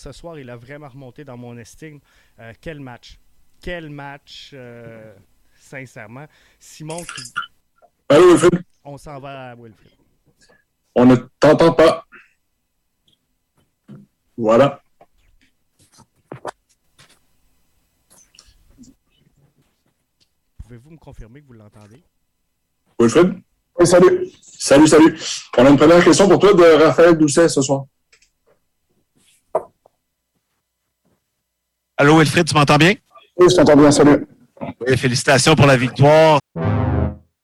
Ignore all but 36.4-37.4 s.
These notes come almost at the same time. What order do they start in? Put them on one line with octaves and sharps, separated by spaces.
E2 C3 G#2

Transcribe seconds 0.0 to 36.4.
Ce soir, il a vraiment remonté dans mon estime. Euh, quel match Quel match, euh, sincèrement. Simon qui. Allô, Wilfred on s'en va à Wilfrid. On ne t'entend pas. Voilà. Pouvez-vous me confirmer que vous l'entendez? Wilfred? Oui, salut. Salut, salut. On a une première question pour toi de Raphaël Doucet ce soir. Allô, Wilfred, tu m'entends bien? Oui, je t'entends bien, salut félicitations pour la victoire.